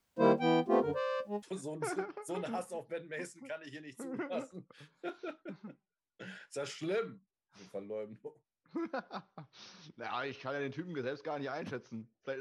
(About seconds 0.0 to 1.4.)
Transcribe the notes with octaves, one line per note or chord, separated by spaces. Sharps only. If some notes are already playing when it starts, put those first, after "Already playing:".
D#3 G3 A#3 E4 C5
E3 B3 G5
A3 B3 C4 F4 G4
F#2 D3 A#4
C5 D5
G#3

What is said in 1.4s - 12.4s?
so ein, so ein Hass auf Ben Mason kann ich hier nicht zulassen. ist ja schlimm. Die Verleumdung. naja, ich kann ja den Typen selbst gar nicht einschätzen. Vielleicht